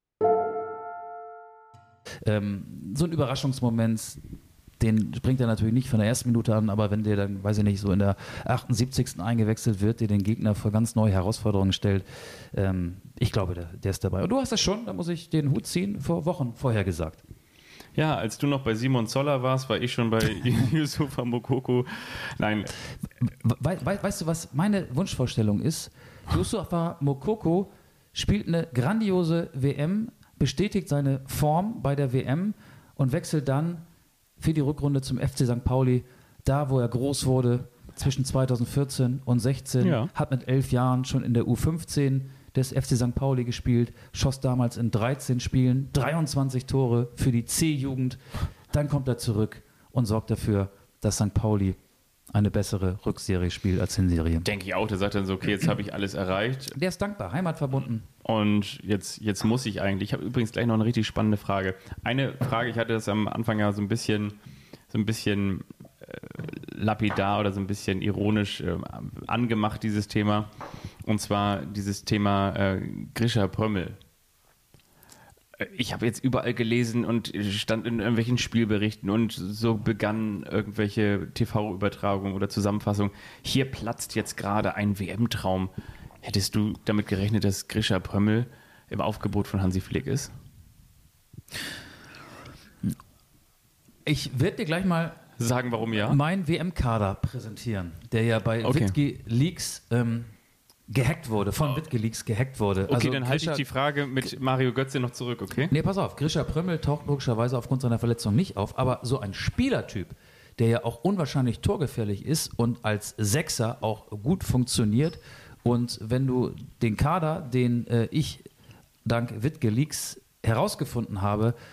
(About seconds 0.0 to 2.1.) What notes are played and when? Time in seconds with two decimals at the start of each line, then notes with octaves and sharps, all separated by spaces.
0.21 A4 F5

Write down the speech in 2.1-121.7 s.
ähm, so ein Überraschungsmoment, den bringt er natürlich nicht von der ersten Minute an, aber wenn der dann, weiß ich nicht, so in der 78. eingewechselt wird, der den Gegner vor ganz neue Herausforderungen stellt, ähm, ich glaube, der, der ist dabei. Und du hast das schon, da muss ich den Hut ziehen, vor Wochen vorher gesagt. Ja, als du noch bei Simon Zoller warst, war ich schon bei Yusufa Mukoko. Nein, We we weißt du, was meine Wunschvorstellung ist? Yusufa Mokoko spielt eine grandiose WM, bestätigt seine Form bei der WM und wechselt dann für die Rückrunde zum FC St. Pauli, da wo er groß wurde, zwischen 2014 und 16, Ja. hat mit elf Jahren schon in der U15 des FC St. Pauli gespielt, schoss damals in 13 Spielen 23 Tore für die C-Jugend. Dann kommt er zurück und sorgt dafür, dass St. Pauli eine bessere Rückserie spielt als Hinserie. denke ich auch. Der sagt dann so, okay, jetzt habe ich alles erreicht. Der ist dankbar, heimatverbunden. Und jetzt, jetzt muss ich eigentlich. Ich habe übrigens gleich noch eine richtig spannende Frage. Eine Frage, ich hatte das am Anfang ja so ein bisschen, so ein bisschen lapidar oder so ein bisschen ironisch äh, angemacht, dieses Thema. Und zwar dieses Thema äh, Grisha Prömmel. Äh, Ich habe jetzt überall gelesen und stand in irgendwelchen Spielberichten und so begannen irgendwelche TV-Übertragungen oder Zusammenfassungen. Hier platzt jetzt gerade ein WM-Traum. Hättest du damit gerechnet, dass Grisha Prömmel im Aufgebot von Hansi Flick ist? Ich werde dir gleich mal Sagen, warum ja? meinen WM-Kader präsentieren, der ja bei Okay. Wittge Leaks ähm, gehackt wurde, von Wittge Leaks gehackt wurde. Okay, Also dann halte ich Grisha- die Frage mit Mario Götze noch zurück, okay? Nee, pass auf, Grisha Prömmel taucht logischerweise aufgrund seiner Verletzung nicht auf, aber so ein Spielertyp, der ja auch unwahrscheinlich torgefährlich ist und als Sechser auch gut funktioniert. Und wenn du den Kader, den äh, ich dank Wittge Leaks herausgefunden habe,